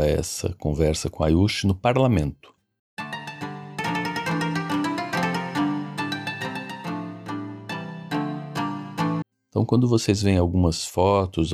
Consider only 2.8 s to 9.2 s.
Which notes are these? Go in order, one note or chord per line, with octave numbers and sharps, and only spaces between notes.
D3 A3 D4 A5
A#5
A5
D3 G3 D4
A4
A#2 F3 A#3 D4 A#4
A4
A#4
A#4
E3 A3 D4 C5
A#4
G4
C3 G3 D4
E4
F4
C3 F3 C4 G4
A4
A#4
D3 G3 A#3 D4
A2 G3 D4 A5
G5
A5
C3 G3 C4 A#5
A5
A#5
A2 F3 A3 D4
A2 G3 D4
C3 E3 G3 A5
D3 F3 A3 C4 G5
A#2 G3 A#3 D4
A2 E3 A3 D4